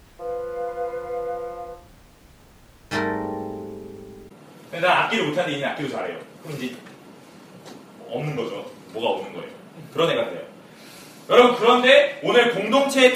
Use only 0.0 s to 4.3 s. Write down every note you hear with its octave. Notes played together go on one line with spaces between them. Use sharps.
F3 B4 F5
G#2 G3 A3 C4 A4 A#4